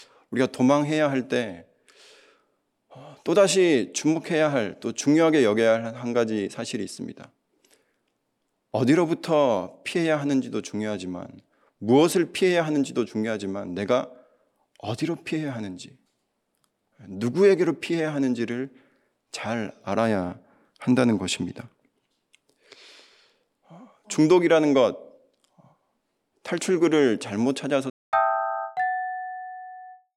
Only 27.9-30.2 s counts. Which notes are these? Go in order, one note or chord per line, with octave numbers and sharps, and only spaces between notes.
E5 G5 A5 D#6 E6 G6
F#5 A6